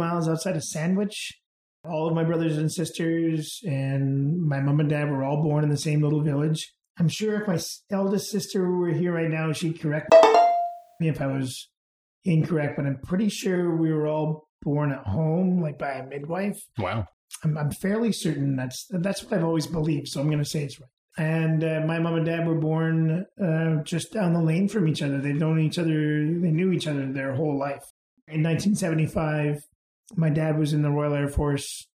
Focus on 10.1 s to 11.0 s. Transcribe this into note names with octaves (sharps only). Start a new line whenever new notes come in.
E5
A4
F5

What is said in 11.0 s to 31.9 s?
me if I was incorrect, but I'm pretty sure we were all born at home, like by a midwife. Wow. I'm, I'm fairly certain that's that's what I've always believed, so I'm going to say it's right. And uh, my mom and dad were born uh, just down the lane from each other. They've known each other, they knew each other their whole life. In 1975, my dad was in the Royal Air Force